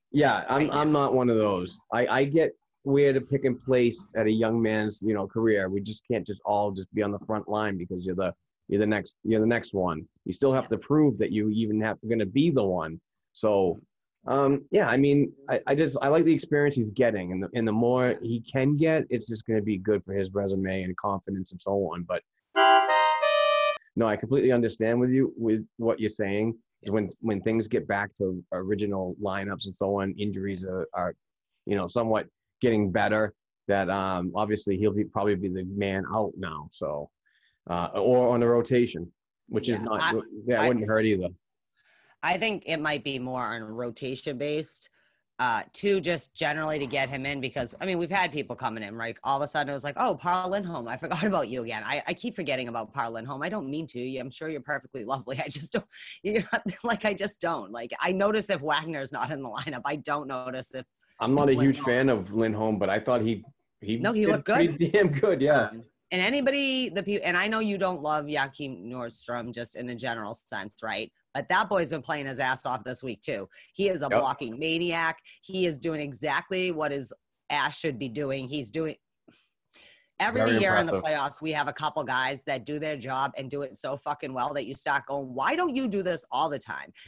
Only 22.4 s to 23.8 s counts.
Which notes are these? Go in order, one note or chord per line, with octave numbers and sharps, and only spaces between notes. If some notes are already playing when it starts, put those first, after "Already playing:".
E4 G4 C6 F6 F#6
C5 D#5 A#5
D5 D#5 D#6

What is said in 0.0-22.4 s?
yeah. I'm right I'm not one of those. I I get where to pick and place at a young man's you know career. We just can't just all just be on the front line because you're the you're the next you're the next one. You still have to prove that you even have going to be the one. So um, yeah, I mean, I, I just I like the experience he's getting, and the, and the more he can get, it's just going to be good for his resume and confidence and so on. But